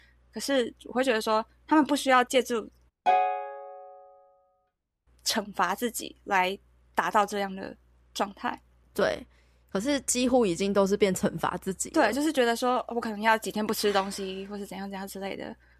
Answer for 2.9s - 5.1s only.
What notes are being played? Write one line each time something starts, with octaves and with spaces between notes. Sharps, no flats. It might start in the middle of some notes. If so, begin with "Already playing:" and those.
G#4 C#5 F#5 G#5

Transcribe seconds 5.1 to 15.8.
惩罚自己来达到这样的状态，对。可是几乎已经都是变惩罚自己，对，就是觉得说我可能要几天不吃东西，或是怎样怎样之类的，